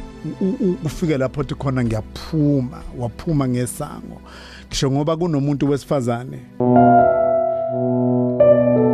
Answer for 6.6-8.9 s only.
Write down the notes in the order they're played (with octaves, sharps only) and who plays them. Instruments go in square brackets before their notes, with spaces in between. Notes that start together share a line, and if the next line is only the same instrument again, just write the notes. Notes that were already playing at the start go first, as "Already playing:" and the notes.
Already playing: [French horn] B2
[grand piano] F5
E5
[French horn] B2
[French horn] B2 [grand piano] D5
[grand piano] A4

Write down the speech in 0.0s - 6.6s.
u- u- ufike lapho uthi khona ngiyaphuma waphuma ngesango. Ngisho ngoba kunomuntu wesifazane